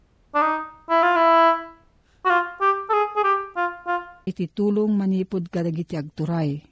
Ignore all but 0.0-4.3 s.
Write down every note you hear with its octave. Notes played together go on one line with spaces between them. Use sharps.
D4
D#4
E4
F4
E4
F#4
F4
G4
A4
G#4
G#4
G4
F4
F4